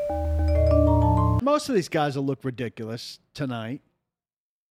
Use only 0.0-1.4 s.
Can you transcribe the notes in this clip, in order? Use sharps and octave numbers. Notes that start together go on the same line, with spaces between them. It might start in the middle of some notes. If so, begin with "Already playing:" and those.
Already playing: D5
D#2
D#2
D#2
D5
A2 D#5
D5
D4 D#5
A2 A#5
F3 A5
A2 C6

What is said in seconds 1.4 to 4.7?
Most of these guys will look ridiculous tonight.